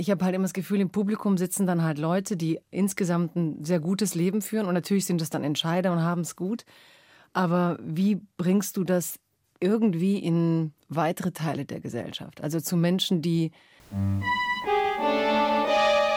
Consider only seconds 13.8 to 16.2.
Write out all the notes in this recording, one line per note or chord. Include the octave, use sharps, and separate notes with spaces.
G2
B5
G4 G#4
A3 C#4 D4 A4
D5 D#5 G#5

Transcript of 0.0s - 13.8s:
Ich habe halt immer das Gefühl, im Publikum sitzen dann halt Leute, die insgesamt ein sehr gutes Leben führen und natürlich sind das dann Entscheider und haben es gut. Aber wie bringst du das irgendwie in weitere Teile der Gesellschaft? Also zu Menschen, die